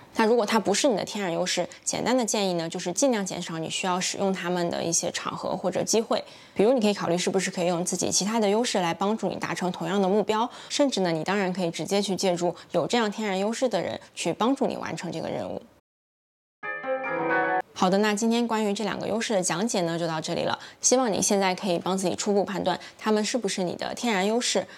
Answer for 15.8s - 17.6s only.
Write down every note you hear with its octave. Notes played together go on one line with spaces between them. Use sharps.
G#4 D5
C4
E3 G#4 A#4 D6
D#3 F#3 D#4
F#4 B4 D5 G#5
E5 F#5 A5